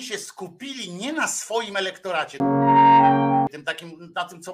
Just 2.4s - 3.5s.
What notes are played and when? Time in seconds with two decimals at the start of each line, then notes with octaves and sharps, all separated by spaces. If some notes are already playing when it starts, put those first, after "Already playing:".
Already playing: C#3 F#3 A#3
2.62 A#5
3.00 G5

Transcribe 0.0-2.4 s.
się skupili nie na swoim elektoracie,